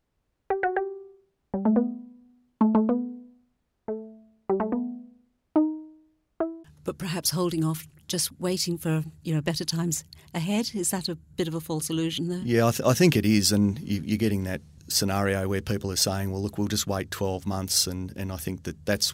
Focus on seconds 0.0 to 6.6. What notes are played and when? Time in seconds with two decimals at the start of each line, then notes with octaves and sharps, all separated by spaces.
0.50 G4
0.63 F#4
0.76 G4
1.54 G3
1.65 A3
1.76 B3
2.61 A3
2.75 A3
2.89 B3
3.88 A3
4.49 G3
4.60 A3
4.72 B3
5.56 D#4
6.40 E4